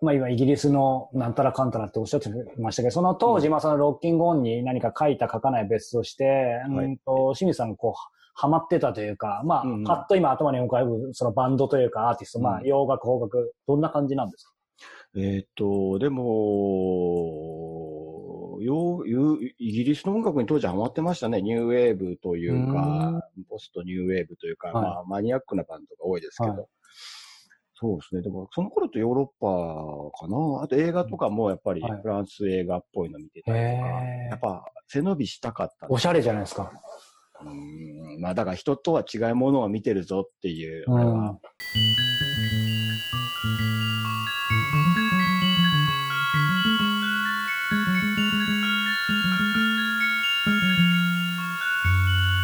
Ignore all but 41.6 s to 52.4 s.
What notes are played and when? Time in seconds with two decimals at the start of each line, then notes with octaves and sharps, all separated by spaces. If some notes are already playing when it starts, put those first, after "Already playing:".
Already playing: B6
41.75 A2 F#7
41.98 B2 G#6
42.21 C#3 G#6
42.36 A2
42.43 B6
42.51 A2
42.67 F7
42.90 G#6
43.13 B2 D6
43.36 F6
43.44 A2
43.59 A2 B6
43.81 F7
44.05 C#6
44.27 G#6
44.50 A2 C#7
44.62 C#3
44.73 D3 C#6
44.85 F3
44.96 A3 G#6
45.12 F#3
45.19 B6
45.27 F#3
45.42 F#3 F#7
45.57 F3
45.64 G#6
45.72 D3
45.87 C#3 C#6
46.10 F6
46.34 D3 B6
46.49 F#3
46.57 F#7
46.65 A3
46.79 G#3 C#6
47.02 F#6
47.25 A6
47.48 C#7
47.71 G#3 G#6
47.87 F#3
47.95 C#7
48.02 G#3
48.17 G#3 F7
48.32 G#3
48.40 G#6
48.48 G#3
48.63 F6
48.86 A6
49.09 G#3 F7
49.24 F#3
49.32 F6
49.39 G#3
49.55 A3 F6
49.78 G#6
50.00 C#7
50.23 F7
50.46 G#3 F6
50.62 F#3
50.70 G#6
50.77 F3
50.92 C#7
51.15 F7
51.38 C#6
51.61 F#6
51.84 F#2 C#7
52.07 F#7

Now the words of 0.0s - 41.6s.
まあ今、イギリスのなんたらかんたらっておっしゃってましたけど、その当時、まあそのロッキングオンに何か書いた書かない別として、はいうんと、清水さんがこう、ハマってたというか、まあ、うんうんパッと今頭に浮かぶ、そのバンドというかアーティスト、まあうん洋楽、邦楽、どんな感じなんですか？えーっと、でも、よう、いうイギリスの音楽に当時ハマってましたね。ニューウェーブというか、ポストニューウェーブというか、はいまあ、マニアックなバンドが多いですけど。はいそうですね。でも、その頃ってヨーロッパかな？あと映画とかもやっぱりはいフランス映画っぽいの見てたりとか、へーやっぱ背伸びしたかったおしゃれじゃないですか。うんまあだから人とは違うものを見てるぞっていう、うん俺は